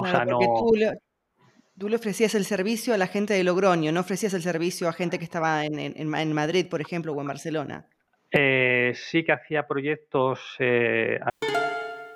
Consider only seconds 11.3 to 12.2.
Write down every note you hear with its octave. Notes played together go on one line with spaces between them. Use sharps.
A4
G#4
F5